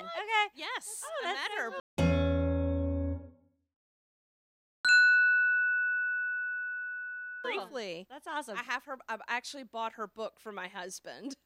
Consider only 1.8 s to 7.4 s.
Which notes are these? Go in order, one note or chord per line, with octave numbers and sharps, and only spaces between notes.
E2 C#4
F#6 E7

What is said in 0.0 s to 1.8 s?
Okay. Yes, Oh, I met her cool.